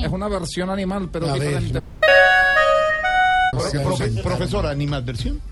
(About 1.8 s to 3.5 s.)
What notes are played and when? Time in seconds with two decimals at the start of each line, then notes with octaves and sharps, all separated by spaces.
2.03 D#5
2.08 C#5 F#5
2.56 D#5
3.04 F#5